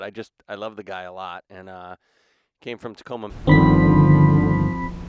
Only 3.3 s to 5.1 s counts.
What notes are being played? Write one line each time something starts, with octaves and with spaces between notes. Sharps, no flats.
G1 D3 D#3 F3 C4 B5 B6